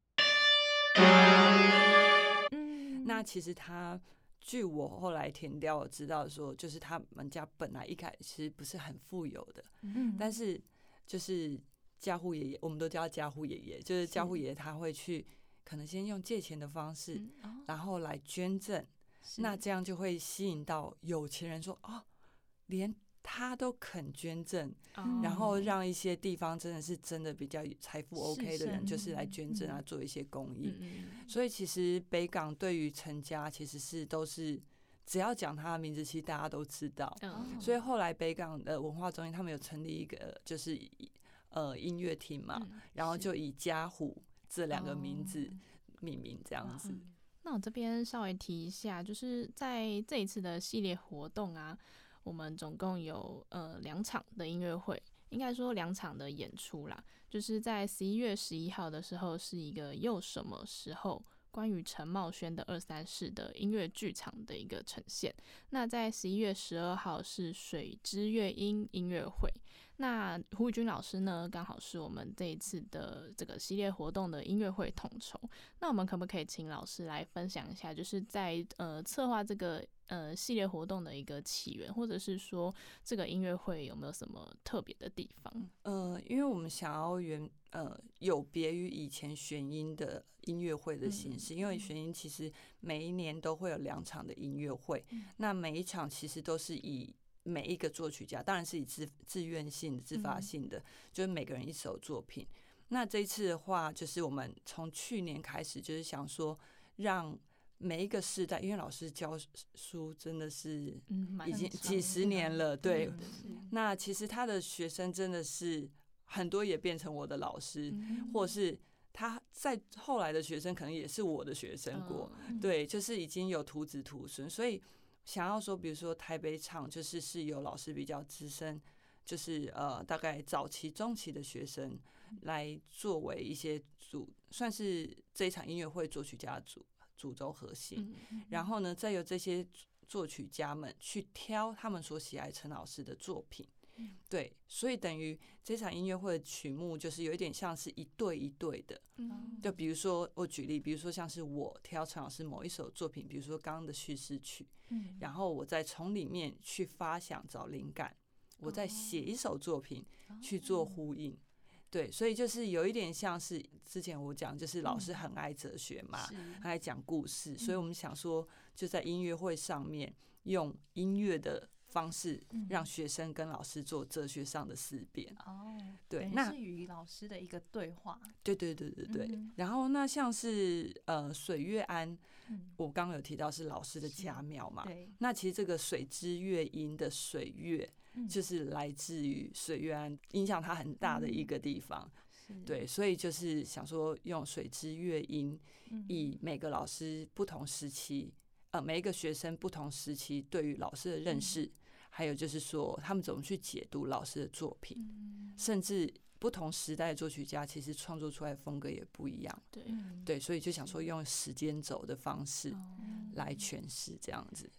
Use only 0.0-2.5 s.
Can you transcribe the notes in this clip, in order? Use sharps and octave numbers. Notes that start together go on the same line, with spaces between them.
D5
F#3 G3 G#4 D#5
D5